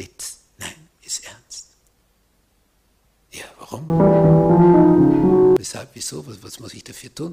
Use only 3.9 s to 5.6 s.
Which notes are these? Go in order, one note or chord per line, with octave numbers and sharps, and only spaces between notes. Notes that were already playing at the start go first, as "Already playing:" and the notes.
Already playing: E3
G3
E3
F3
D#4
C#3
F#3